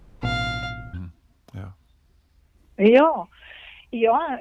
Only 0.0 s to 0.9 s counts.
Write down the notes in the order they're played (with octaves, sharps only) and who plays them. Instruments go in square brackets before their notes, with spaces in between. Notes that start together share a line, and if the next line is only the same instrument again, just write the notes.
[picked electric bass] A1 B2 [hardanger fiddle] F5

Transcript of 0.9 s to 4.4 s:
Mm. Ja. ja. Ja